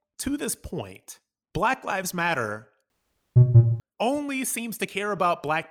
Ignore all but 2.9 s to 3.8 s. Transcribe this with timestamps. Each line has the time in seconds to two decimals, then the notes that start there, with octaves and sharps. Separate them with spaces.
3.36 B2
3.54 A#2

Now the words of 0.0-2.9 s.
to this point, Black Lives Matter